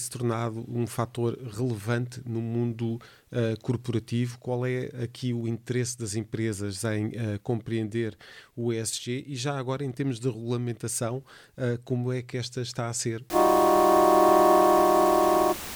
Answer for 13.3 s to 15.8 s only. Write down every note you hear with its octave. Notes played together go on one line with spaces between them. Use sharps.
G3 D#4 F4 F#4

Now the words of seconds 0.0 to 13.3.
se tornado um fator relevante no mundo uh, corporativo? Qual é aqui o interesse das empresas em compreender o ESG e já agora em termos de regulamentação, como é que esta está a ser